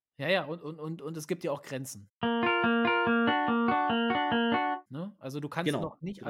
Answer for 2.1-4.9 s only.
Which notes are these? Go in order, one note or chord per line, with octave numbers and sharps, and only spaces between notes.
A#3
F4 A#4
A#3
F4 A#4
A#3
D4 F#4
A#3
D4 F#4
A#3
D4 F#4
A#3
D4 F#4